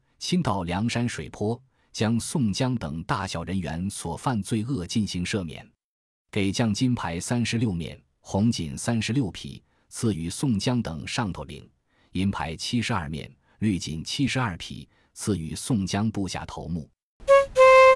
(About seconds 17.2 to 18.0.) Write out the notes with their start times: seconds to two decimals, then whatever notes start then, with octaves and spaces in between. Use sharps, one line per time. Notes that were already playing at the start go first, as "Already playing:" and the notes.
17.28 C#5
17.57 C5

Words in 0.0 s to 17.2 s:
亲到梁山水泊，将宋江等大小人员所犯罪恶进行赦免，给将金牌三十六面，红锦三十六匹，赐予宋江等上头领；银牌七十二面，绿锦七十二匹，赐予宋江部下头目。